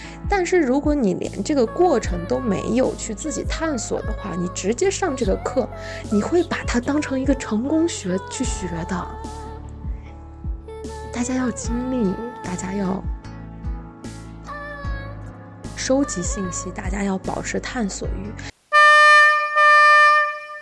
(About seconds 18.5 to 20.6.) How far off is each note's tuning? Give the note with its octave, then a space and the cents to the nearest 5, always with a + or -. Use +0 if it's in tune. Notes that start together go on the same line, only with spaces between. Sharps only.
D5 +35
D5 +30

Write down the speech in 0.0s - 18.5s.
但是如果你连这个过程都没有去自己探索的话，你直接上这个课，你会把它当成一个成功学去学的。大家要经历，大家要收集信息，大家要保持探索欲，